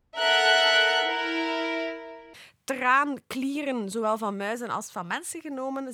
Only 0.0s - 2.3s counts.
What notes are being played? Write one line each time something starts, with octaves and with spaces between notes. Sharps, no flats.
A4 A#4 E5 F#5 F#6
E4 A#4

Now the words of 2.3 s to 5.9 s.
traanklieren, zowel van muizen als van mensen genomen.